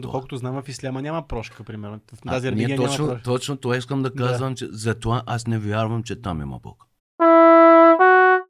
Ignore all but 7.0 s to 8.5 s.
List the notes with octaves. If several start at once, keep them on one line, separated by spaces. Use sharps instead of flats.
E4
F#4